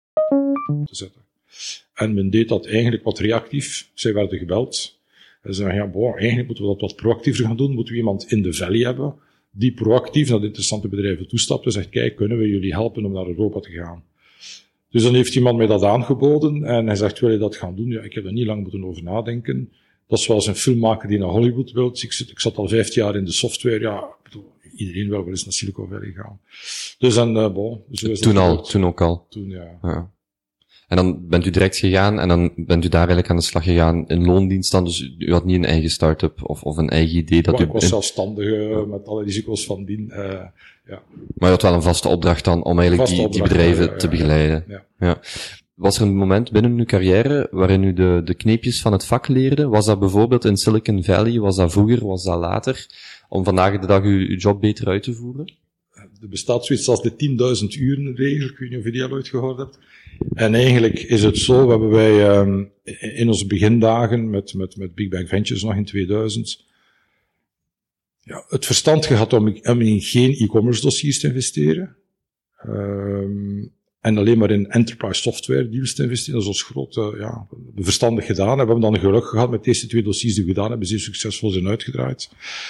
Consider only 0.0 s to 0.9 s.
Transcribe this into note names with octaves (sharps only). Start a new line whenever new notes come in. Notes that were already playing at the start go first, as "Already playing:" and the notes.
D#5
C#4
D6
D3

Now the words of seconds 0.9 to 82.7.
te zetten. En men deed dat eigenlijk wat reactief. Zij werden gebeld. En zeiden, ja, boah, eigenlijk moeten we dat wat proactiever gaan doen. Moeten we iemand in de valley hebben die proactief naar de interessante bedrijven toestapt en zegt, kijk, kunnen we jullie helpen om naar Europa te gaan? Dus dan heeft iemand mij dat aangeboden en hij zegt, wil je dat gaan doen? Ja, ik heb er niet lang moeten over nadenken. Dat is zoals een filmmaker die naar Hollywood wil. Dus ik, zit, ik zat al vijftien jaar in de software. Ja, bedoel, iedereen wil wel eens naar Silicon Valley gaan. Dus en, uh, bon, zo is toen al, toen ook al. Toen, ja. ja. En dan bent u direct gegaan en dan bent u daar eigenlijk aan de slag gegaan in loondienst dan. Dus u had niet een eigen start-up of, of een eigen idee dat maar u... Ik was zelfstandig uh, met alle risico's van dien. Uh, ja. Maar je had wel een vaste opdracht dan om eigenlijk die, die bedrijven ja, te begeleiden. Ja. ja. Was er een moment binnen uw carrière waarin u de, de kneepjes van het vak leerde? Was dat bijvoorbeeld in Silicon Valley? Was dat vroeger? Was dat later? Om vandaag de dag uw, uw job beter uit te voeren? er bestaat zoiets als de 10.000 uren regel, ik weet niet of je die al ooit gehoord hebt. En eigenlijk is het zo, we hebben wij um, in onze begindagen met, met, met Big Bang Ventures nog in 2000, ja, het verstand gehad om, in geen e-commerce dossiers te investeren. Um, en alleen maar in enterprise software deals te investeren. Dat is ons grote, ja, verstandig gedaan. En we hebben dan geluk gehad met deze twee dossiers die we gedaan hebben, zeer succesvol zijn uitgedraaid.